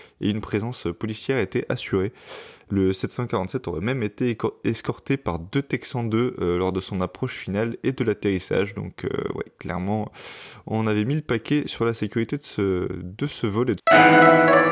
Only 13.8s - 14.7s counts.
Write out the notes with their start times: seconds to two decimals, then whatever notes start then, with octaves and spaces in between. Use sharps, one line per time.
13.87 E5
13.91 G#1 G#2 E3 B3 F#5
14.13 F#5
14.22 E5
14.48 C#5
14.53 D5